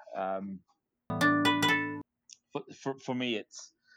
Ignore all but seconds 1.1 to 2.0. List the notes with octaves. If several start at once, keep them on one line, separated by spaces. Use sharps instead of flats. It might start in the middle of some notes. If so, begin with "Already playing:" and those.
Already playing: A2 E3 G3 B3
D4
B4
B4
A4